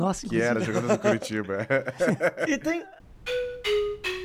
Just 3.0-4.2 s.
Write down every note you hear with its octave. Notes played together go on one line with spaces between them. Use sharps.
B4
G#4
F#4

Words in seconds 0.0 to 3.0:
nosso, Que era jogador do Curitiba. E tem.